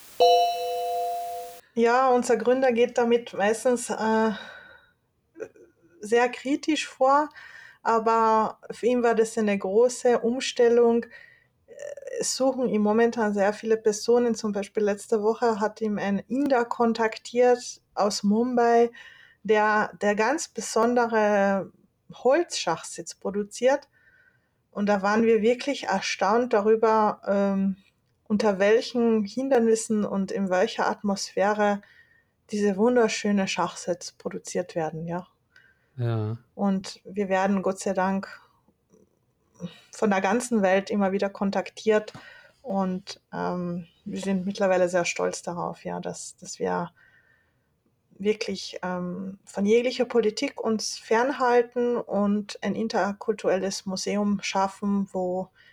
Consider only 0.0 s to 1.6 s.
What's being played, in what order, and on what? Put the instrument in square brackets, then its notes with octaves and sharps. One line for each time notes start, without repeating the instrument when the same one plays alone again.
[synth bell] B4 F5